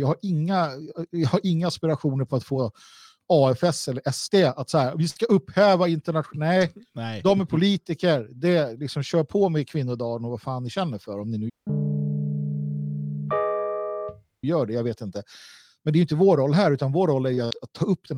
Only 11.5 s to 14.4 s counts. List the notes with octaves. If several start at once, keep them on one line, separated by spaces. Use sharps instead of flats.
D3 G#3
G#4 B4 D#5 D6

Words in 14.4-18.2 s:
gör det. Jag vet inte. Men det är inte vår roll här utan vår roll är att ta upp den